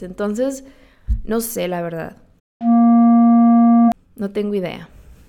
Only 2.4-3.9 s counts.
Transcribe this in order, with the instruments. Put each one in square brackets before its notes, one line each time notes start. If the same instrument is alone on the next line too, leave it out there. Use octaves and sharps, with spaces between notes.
[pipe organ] A#3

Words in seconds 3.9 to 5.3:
No tengo idea.